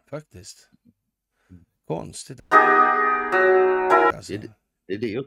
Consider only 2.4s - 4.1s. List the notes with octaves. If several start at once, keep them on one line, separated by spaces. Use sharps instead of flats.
B3 D#4 G4 G#4
F#3
E4 A#4 G#5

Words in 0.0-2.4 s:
faktiskt. Konstigt